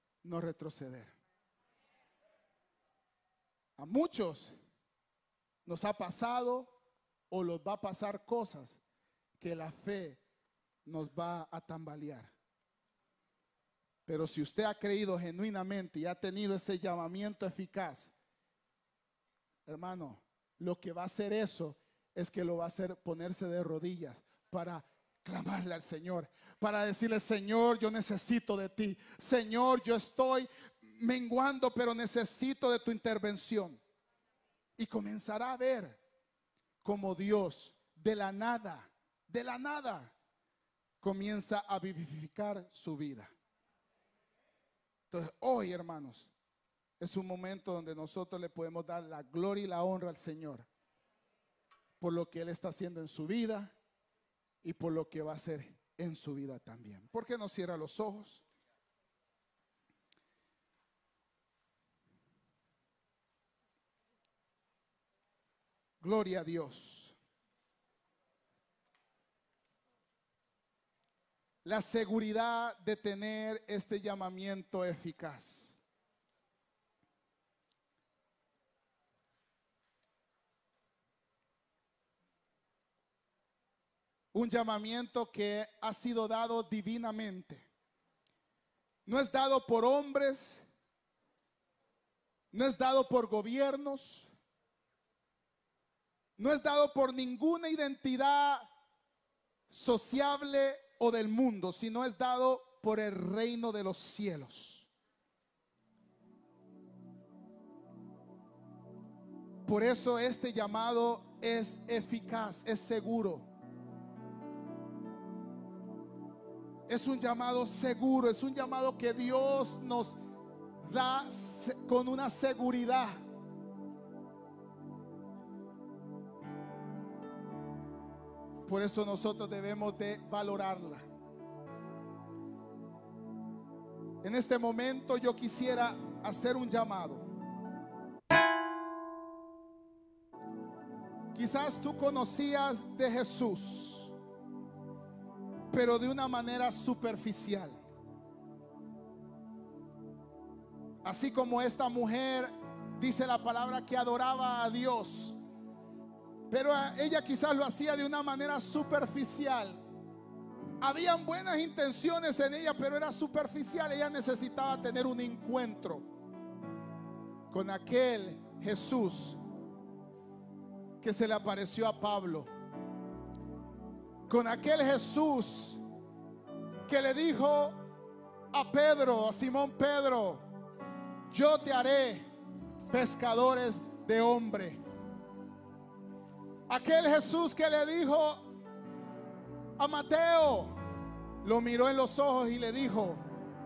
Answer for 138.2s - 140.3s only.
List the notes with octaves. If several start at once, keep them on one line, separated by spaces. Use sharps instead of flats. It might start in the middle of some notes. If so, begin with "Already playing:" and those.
E4 F4 F#5 G#5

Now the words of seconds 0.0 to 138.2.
no retroceder. A muchos nos ha pasado o los va a pasar cosas que la fe nos va a tambalear. Pero si usted ha creído genuinamente y ha tenido ese llamamiento eficaz, hermano, lo que va a hacer eso es que lo va a hacer ponerse de rodillas para clamarle al Señor, para decirle, Señor, yo necesito de ti. Señor, yo estoy menguando, pero necesito de tu intervención. Y comenzará a ver como Dios de la nada, de la nada, comienza a vivificar su vida. Entonces, hoy, hermanos, es un momento donde nosotros le podemos dar la gloria y la honra al Señor por lo que Él está haciendo en su vida y por lo que va a hacer en su vida también. ¿Por qué no cierra los ojos? Gloria a Dios. La seguridad de tener este llamamiento eficaz. un llamamiento que ha sido dado divinamente. No es dado por hombres, no es dado por gobiernos, no es dado por ninguna identidad sociable o del mundo, sino es dado por el reino de los cielos. Por eso este llamado es eficaz, es seguro. Es un llamado seguro, es un llamado que Dios nos da con una seguridad. Por eso nosotros debemos de valorarla. En este momento yo quisiera hacer un llamado.